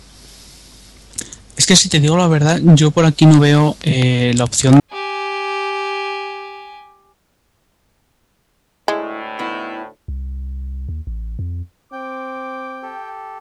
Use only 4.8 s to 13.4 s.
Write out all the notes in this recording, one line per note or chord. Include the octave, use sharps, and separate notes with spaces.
G4 G#5
D2 A2 G#3 E4
B3 D#4 E4
C2
D#2
A1
F2
C4 G5 D6
G4 A4